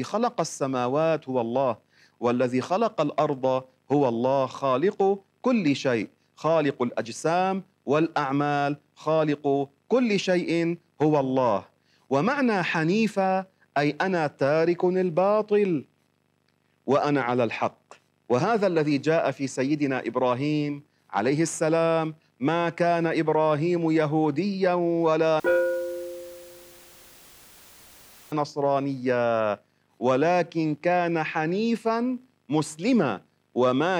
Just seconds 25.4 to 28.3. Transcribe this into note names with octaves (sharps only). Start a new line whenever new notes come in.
F4 C5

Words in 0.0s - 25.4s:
خلق السماوات هو الله والذي خلق الأرض هو الله خالق كل شيء. خالق الأجسام والأعمال خالق كل شيء هو الله. ومعنى حنيفة أي أنا تارك الباطل وأنا على الحق. وهذا الذي جاء في سيدنا إبراهيم عليه السلام ما كان إبراهيم يهوديا ولا